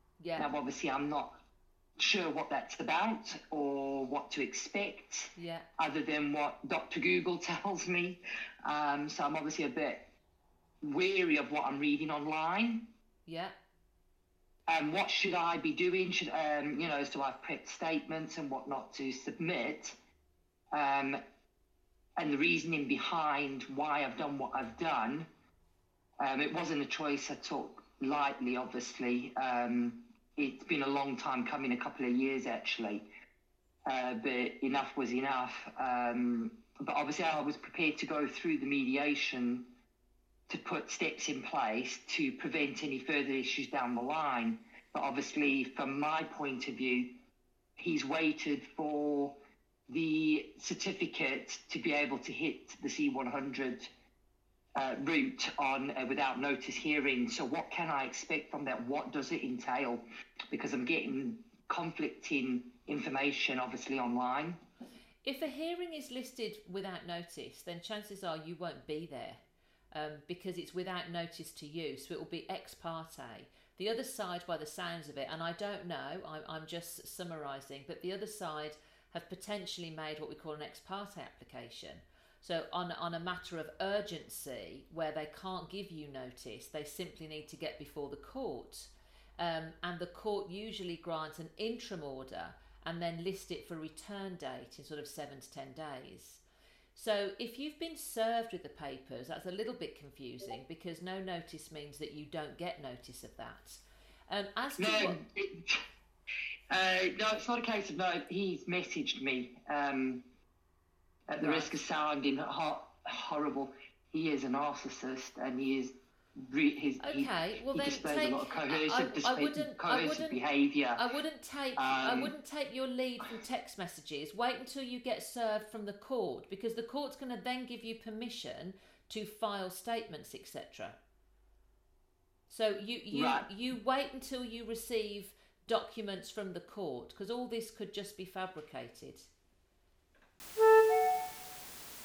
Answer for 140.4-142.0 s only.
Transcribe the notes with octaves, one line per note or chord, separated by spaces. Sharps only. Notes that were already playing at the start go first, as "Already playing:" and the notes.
A4
F#5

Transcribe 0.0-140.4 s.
yeah Now, obviously, I'm not sure what that's about or what to expect, yeah other than what Dr. Google tells me. Um, so I'm obviously a bit weary of what I'm reading online. yeah Um, what should I be doing? Should um, you know, so I've prepped statements and what not to submit. Um, and the reasoning behind why I've done what I've done, um, it wasn't a choice I took lightly, obviously. Um, it's been a long time coming, a couple of years actually. Uh, but enough was enough. Um, but obviously, I was prepared to go through the mediation to put steps in place to prevent any further issues down the line. But obviously, from my point of view, he's waited for the certificate to be able to hit the C100 uh, route on uh, without notice hearing. So, what can I expect from that? What does it entail? Because I'm getting conflicting information, obviously, online. If a hearing is listed without notice, then chances are you won't be there um, because it's without notice to you. So it will be ex parte. The other side, by the sounds of it, and I don't know, I'm, I'm just summarising, but the other side have potentially made what we call an ex parte application. So, on, on a matter of urgency, where they can't give you notice, they simply need to get before the court. Um, and the court usually grants an interim order and then list it for return date in sort of seven to ten days. So if you've been served with the papers, that's a little bit confusing because no notice means that you don't get notice of that. Um, as No, what, it, uh, no, it's not a case of no. He's messaged me. Um, at the Right. risk of sounding ho- horrible, he is a narcissist, and he is. Re- his, he- Okay, well he, then displays take. a lot of coercive, I, I display- wouldn't. I wouldn't. behaviour. I wouldn't take. I Um, wouldn't take your lead from text messages. Wait until you get served from the court because the court's going to then give you permission to file statements, etc. So you you Right. you wait until you receive documents from the court because all this could just be fabricated.